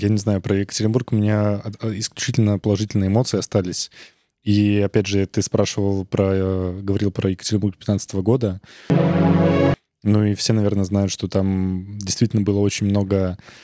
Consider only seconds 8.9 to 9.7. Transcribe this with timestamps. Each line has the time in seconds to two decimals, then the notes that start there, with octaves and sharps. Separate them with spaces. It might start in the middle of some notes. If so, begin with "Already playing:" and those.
Already playing: F#2 C#3 E3
9.38 C#5